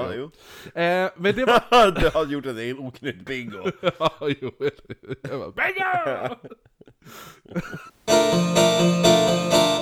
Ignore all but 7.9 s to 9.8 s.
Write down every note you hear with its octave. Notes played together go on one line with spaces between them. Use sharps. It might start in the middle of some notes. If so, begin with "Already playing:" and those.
A3 D4 F4 A#4
F3
A3 D4 F4 A#4
F3
A3 D4 F4 A#4
F3
A3 D4 F4 A#4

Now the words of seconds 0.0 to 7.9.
Ja, jo. Eh, men det var... du har gjort en hel oknytt bingo. ja, jo, bara, Bingo!